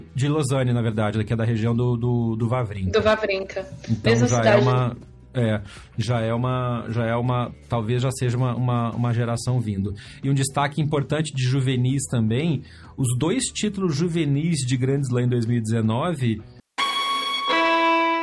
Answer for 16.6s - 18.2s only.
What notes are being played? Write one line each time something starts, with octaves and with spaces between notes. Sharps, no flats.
C#6
E4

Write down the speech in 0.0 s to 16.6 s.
De Lausanne, na verdade, que é da região do, do, do Vavrinca. Do Vavrinca. Então Mesma já é cidade. é uma é, já é uma, já é uma, talvez já seja uma, uma, uma, geração vindo. E um destaque importante de juvenis também, os dois títulos juvenis de Grand Slam em 2019